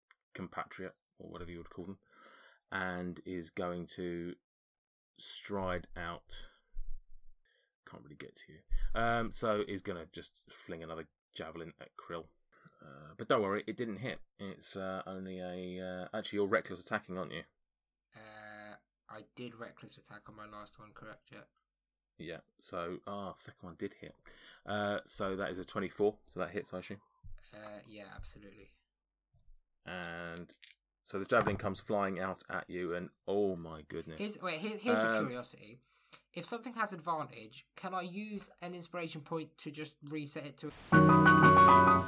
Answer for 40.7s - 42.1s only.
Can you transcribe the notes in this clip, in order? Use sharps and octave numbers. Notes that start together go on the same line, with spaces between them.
F#2 D#3 F#3 C#6 F#6
B5 D#6
C#6 F#6
F#2 F#3 C#6 F#6
C#6
B5 D#6
D#6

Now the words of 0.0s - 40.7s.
compatriot or whatever you would call them, and is going to stride out. Can't really get to you. Um, so is going to just fling another javelin at Krill. Uh, but don't worry, it didn't hit. It's uh, only a. Uh, actually, you're reckless attacking, aren't you? Uh, I did reckless attack on my last one, correct? Yeah. Yeah. So, ah, second one did hit. Uh, so that is a 24. So that hits, I assume. Uh, yeah, absolutely. And so the javelin comes flying out at you, and oh my goodness. Here's wait. Here, here's a Um, curiosity. If something has advantage, can I use an inspiration point to just reset it to